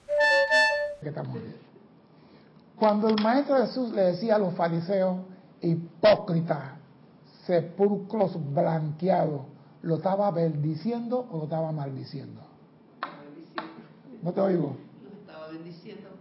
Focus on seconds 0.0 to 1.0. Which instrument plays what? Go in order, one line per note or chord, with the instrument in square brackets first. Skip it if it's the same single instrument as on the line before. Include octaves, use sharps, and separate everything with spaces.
[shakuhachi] D5
[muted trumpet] A5
[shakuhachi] C#5
[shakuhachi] D#5 [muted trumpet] A5
[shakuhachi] D5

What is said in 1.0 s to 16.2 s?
que estamos aquí. Cuando el Maestro Jesús le decía a los fariseos, hipócritas, sepulcros blanqueados, ¿lo estaba bendiciendo o lo estaba maldiciendo? No te oigo. Lo estaba bendiciendo.